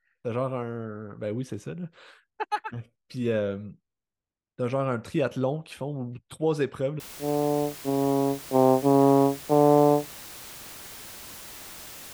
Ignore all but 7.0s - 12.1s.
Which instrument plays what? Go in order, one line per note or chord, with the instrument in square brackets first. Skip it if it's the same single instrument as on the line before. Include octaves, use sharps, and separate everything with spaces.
[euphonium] D3
C#3
C3
C#3
D3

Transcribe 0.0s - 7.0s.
T'as genre un. Ben oui, c'est ça, là. puis T'as genre un triathlon qui font trois épreuves.